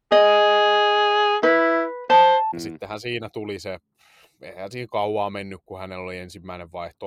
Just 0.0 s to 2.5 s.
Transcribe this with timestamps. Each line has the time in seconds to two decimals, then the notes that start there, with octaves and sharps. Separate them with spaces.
0.12 G#4 D#5
1.43 E4 B4
2.10 C5 A5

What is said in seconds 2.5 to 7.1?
Ja sittenhän siinä tuli se, eihän siinä kauaa mennyt, kun hänellä oli ensimmäinen vaihto.